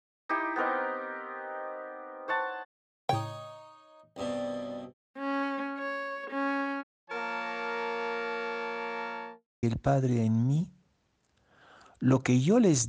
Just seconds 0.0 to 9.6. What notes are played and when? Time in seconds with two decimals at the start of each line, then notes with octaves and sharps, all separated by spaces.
0.29 D#4 E4 G4
0.56 B3 C4 A#4 D#5
2.28 C5 C#5 F#5 A5
3.09 A2 C#3 D#4 C#5 G5
4.16 C2 G2 B2 D5
5.19 C#4
5.78 C#5
6.31 C#4
7.10 F3 A#3 A#4 C#5 A5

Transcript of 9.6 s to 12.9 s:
el Padre en mí? Lo que yo les